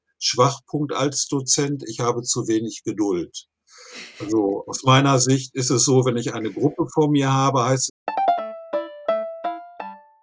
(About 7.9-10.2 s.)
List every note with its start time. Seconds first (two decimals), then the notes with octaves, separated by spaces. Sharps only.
8.08 A5
8.17 G5
8.28 F5
8.38 A3 E5
8.73 E4 D5
9.08 A3 E5
9.44 E4 F5
9.80 G3 A5